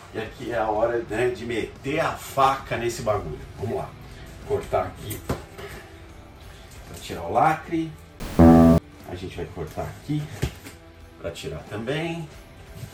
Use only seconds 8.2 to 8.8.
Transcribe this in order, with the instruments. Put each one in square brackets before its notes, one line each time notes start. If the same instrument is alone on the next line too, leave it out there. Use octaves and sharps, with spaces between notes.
[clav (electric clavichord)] E2